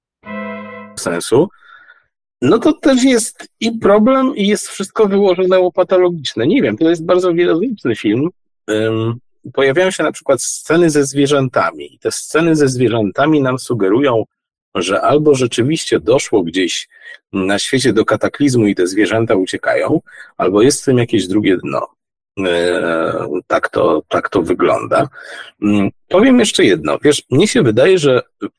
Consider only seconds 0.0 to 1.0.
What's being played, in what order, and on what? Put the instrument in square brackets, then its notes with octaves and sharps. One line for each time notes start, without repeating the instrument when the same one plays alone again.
[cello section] G#2 G#3 B4 C5 E5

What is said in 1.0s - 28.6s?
sensu, no to też jest i problem, i jest wszystko wyłożone łopatologiczne. Nie wiem, to jest bardzo wielolitny film. Pojawiają się na przykład sceny ze zwierzętami. I te sceny ze zwierzętami nam sugerują, że albo rzeczywiście doszło gdzieś na świecie do kataklizmu i te zwierzęta uciekają, albo jest w tym jakieś drugie dno. E, tak to, tak to wygląda. Mm, powiem jeszcze jedno. Wiesz, mnie się wydaje, że